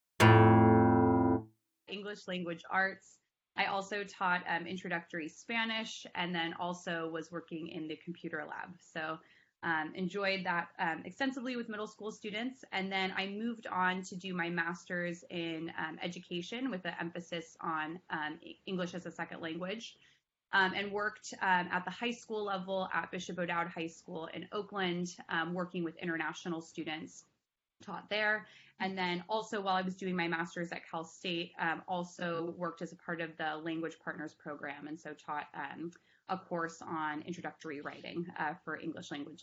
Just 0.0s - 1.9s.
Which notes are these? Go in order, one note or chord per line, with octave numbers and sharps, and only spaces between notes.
F2 A2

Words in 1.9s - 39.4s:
English language arts. I also taught um, introductory Spanish and then also was working in the computer lab. So um, enjoyed that um, extensively with middle school students. And then I moved on to do my master's in um, education with an emphasis on um, English as a second language. Um, and worked um, at the high school level at Bishop O'Dowd High School in Oakland, um, working with international students taught there. And then also while I was doing my master's at Cal State, um, also worked as a part of the Language Partners program, and so taught um, a course on introductory writing uh, for English language